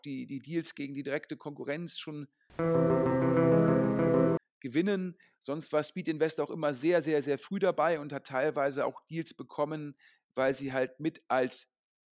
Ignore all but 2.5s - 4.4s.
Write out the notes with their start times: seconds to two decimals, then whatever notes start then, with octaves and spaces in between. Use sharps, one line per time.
2.59 E3
2.75 C3
2.90 C3
3.06 C3
3.22 E3
3.37 E3
3.52 G#3
3.68 C3
3.84 G#3
3.99 E3
4.14 C3